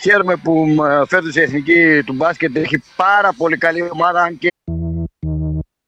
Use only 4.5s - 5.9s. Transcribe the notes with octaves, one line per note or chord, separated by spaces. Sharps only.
E2 E3
D#2 D#3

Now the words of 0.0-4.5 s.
Χαίρομαι που μ, φέτος η εθνική του μπάσκετ έχει πάρα πολύ καλή ομάδα, αν και